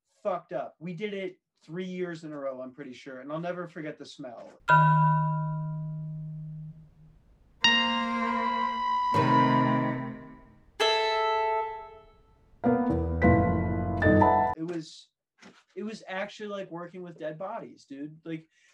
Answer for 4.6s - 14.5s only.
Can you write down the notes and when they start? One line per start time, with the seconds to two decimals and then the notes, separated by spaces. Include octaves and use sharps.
4.68 D#3 B5 F6
7.64 A#3 C5 A#5
8.22 B5
9.14 C3 D#3 A3 C4 B4
10.80 G#4 A4 E5
12.64 A#3 B3 B4 F5
12.89 E2
13.22 F#1 A2 F3 F4 B4 B6
14.02 G1 D#3 A4 D#5 A6
14.21 B4 E5 F#5 A5 B5